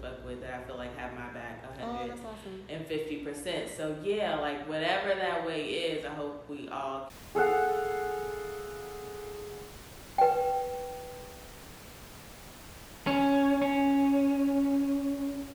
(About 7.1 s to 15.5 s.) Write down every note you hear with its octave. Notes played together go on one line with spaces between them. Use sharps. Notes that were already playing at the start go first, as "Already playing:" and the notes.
G#4 A4 F5 F#5
B4 G5
C#4
C#4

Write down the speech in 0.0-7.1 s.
fuck with that I feel like have my back a Oh, hundred that's awesome. and fifty percent. So yeah, like whatever that way is, I hope we all